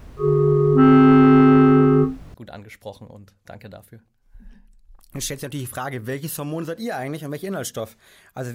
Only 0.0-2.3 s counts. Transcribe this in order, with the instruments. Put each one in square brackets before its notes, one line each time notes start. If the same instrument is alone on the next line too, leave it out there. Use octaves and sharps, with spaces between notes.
[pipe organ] D3 F#4 G#4
[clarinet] C4